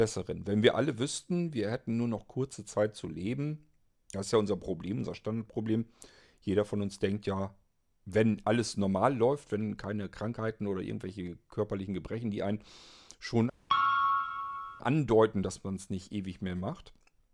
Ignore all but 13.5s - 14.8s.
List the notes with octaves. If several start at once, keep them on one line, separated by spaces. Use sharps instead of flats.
C#6 E6 F6